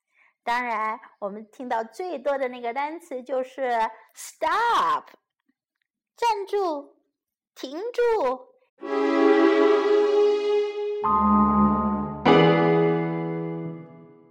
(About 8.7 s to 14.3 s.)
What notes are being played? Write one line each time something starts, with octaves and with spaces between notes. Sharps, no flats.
C#4 E4 G4 G#4
D2 G#3 A5 C6 D#6
E3 B3 G#4 D5 F#5